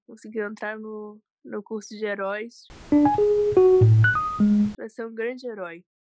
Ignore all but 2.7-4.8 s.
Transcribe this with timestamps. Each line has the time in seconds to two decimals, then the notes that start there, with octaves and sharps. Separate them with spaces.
2.92 D4
3.05 G#5
3.18 G#4
3.57 F#4
3.81 A2
4.04 F#6
4.15 D#6
4.40 G#3